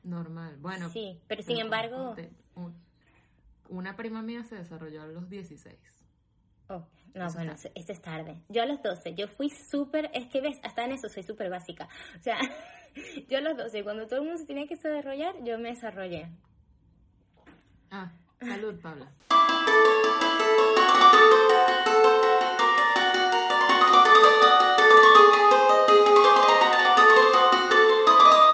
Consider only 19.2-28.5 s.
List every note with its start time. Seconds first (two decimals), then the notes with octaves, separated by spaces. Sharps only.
19.30 E4 D6
19.49 E4
19.67 A4 D6
19.85 C#5
20.04 E4 D6
20.21 E4
20.39 A4
20.58 C#5
20.76 F#4 C#6
20.89 D6
20.95 F#4
21.01 D6
21.13 A4 D#6
21.31 C5
21.49 F#4
21.68 F#4
21.86 A4
22.04 C5
22.23 F#4
22.41 F#4
22.59 A#4 D6
22.78 D5
22.96 F#4
23.14 F#4
23.32 A#4
23.50 D5
23.61 C6
23.69 F#4 C#6
23.81 D#6
23.87 F#4
23.93 D6
24.05 A4 D6
24.15 D#6
24.23 D5 D6
24.42 F#4 D#6
24.60 F#4
24.78 A4 D6
24.90 D6
24.97 D5
25.03 C#6
25.15 G#4 D#6
25.33 G#4
25.51 C5
25.69 D#5
25.88 G#4
26.06 G#4
26.16 C#6
26.24 C5 D6
26.36 C6
26.43 D#5
26.48 A#5
26.61 F#4 A#5
26.73 A5
26.79 F#4
26.85 D6
26.97 A4 D#6
27.10 C#6
27.16 C5
27.22 D6
27.33 F#4 D#6
27.52 F#4
27.71 A4 D6
27.89 C5
28.07 E4 D#6
28.20 D6
28.25 D#5
28.32 D#6